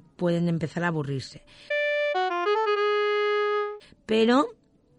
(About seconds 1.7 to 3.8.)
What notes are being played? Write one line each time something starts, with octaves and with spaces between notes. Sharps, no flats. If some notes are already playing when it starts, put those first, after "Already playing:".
Already playing: D5
F#4
F4
G#4
A4
G#4
G#4